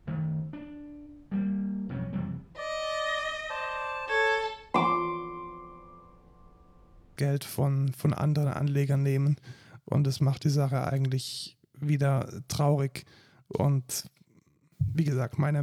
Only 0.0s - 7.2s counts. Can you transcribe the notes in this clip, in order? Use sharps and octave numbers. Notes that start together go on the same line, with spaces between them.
D#3 A3
D4
G3 G#3 A#3
B1 F2 C3 C#4
F2 C3 E3 G3
D5 D#5
C5 D5 A5
A4 C#5
C6 D6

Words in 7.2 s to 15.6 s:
Geld von, von anderen Anlegern nehmen. Und das macht die Sache eigentlich wieder traurig. Und wie gesagt, meine,